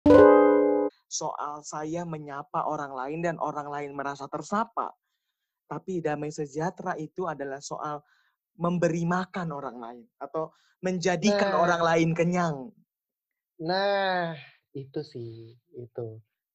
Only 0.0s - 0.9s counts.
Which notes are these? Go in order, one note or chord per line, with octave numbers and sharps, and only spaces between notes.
D4 G#4 B4 C5